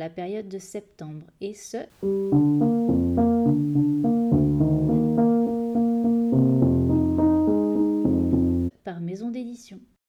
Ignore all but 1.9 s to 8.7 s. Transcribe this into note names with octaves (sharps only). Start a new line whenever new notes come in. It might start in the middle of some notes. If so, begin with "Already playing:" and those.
G3
D3
A#3
F2
A#3
D3
D3
A#3
D2
D#3
A#3
A#3
A#3
A#3
A#3
C3
F2
D#4
D#4
G#3
D#4
F2
F2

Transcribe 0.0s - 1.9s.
la période de septembre, et ce,